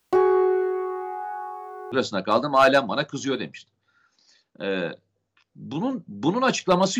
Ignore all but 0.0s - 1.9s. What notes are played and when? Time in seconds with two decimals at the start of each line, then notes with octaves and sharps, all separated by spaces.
0.13 F#4 G#4